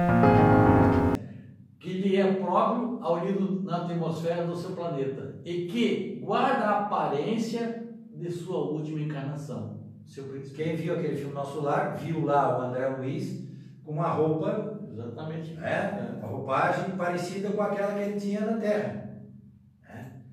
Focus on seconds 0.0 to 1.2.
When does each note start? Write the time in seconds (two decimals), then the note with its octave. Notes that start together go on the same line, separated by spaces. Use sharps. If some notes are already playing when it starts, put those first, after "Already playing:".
Already playing: F3
0.09 A#2
0.23 G#1 G#4
0.37 D#3
0.52 G#1
0.66 F#2
0.81 E2